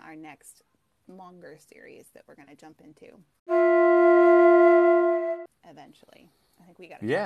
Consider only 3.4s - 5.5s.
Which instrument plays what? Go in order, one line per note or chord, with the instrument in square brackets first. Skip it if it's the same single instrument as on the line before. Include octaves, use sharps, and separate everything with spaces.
[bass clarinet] F4 [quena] E5